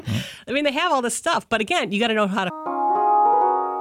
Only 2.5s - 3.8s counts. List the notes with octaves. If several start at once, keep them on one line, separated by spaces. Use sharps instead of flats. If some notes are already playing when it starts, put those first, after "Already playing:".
Already playing: D#4
C#4 F4
F#4
F4 G#4
A#4
B4
F#4 A#4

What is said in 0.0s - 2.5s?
Mm-hmm. I mean, they have all this stuff, but again, you got to know how to